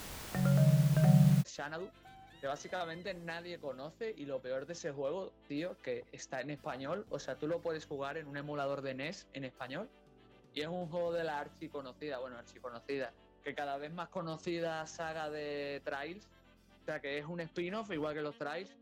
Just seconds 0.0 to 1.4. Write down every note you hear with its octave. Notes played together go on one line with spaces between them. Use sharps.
C#3 F#3
C#3
D#3
D#3
C#3 F#3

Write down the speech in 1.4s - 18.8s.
Xanadu que básicamente nadie conoce y lo peor de ese juego, tío, que está en español, o sea, tú lo puedes jugar en un emulador de NES en español y es un juego de la archiconocida, bueno, archiconocida, que cada vez más conocida saga de Trials, o sea, que es un spin-off igual que los Trials